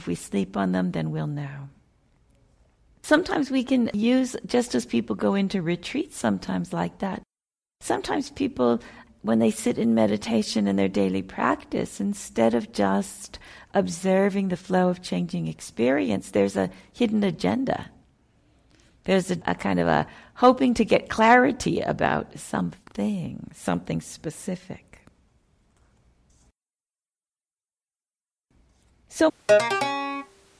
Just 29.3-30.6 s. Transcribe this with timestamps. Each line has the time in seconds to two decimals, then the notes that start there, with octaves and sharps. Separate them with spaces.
29.49 G#3
29.60 A#3
29.70 G4
29.81 C#4